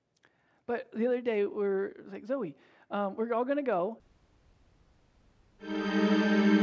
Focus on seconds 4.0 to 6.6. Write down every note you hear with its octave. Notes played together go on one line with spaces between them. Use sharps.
G3 G#3 D#4 A4 G6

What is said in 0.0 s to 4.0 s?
but the other day, we we're like, Zoe, um, we're all going to go.